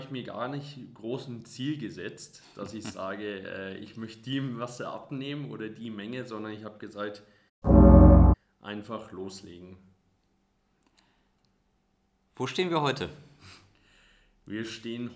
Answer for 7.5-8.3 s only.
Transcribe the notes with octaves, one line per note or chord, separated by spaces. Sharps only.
F1 B1